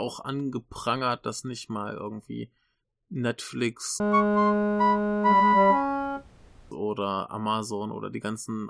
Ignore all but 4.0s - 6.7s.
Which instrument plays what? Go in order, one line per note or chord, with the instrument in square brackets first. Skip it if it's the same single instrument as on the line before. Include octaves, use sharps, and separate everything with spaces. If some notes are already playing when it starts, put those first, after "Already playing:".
Already playing: [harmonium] G#3
[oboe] C#6
C6
B5
[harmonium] G3 [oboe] B5
[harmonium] G#3
G3
C#4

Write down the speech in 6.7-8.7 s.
oder Amazon oder die ganzen